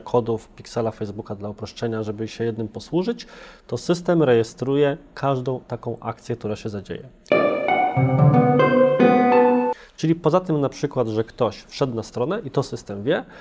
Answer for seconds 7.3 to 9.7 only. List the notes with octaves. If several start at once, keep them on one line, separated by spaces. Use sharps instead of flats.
D5
F#5
C3
D3
B3
C5
B3
A5